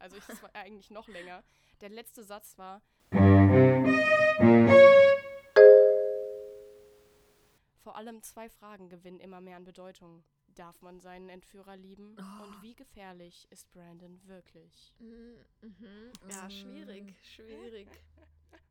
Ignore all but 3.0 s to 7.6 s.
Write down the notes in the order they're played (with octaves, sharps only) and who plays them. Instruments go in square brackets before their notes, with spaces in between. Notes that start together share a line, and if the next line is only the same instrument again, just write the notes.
[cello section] G2
C3
D#5
A#2
C#5
[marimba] G#4 C5 D#5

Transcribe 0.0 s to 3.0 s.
Also es war eigentlich noch länger. Der letzte Satz war,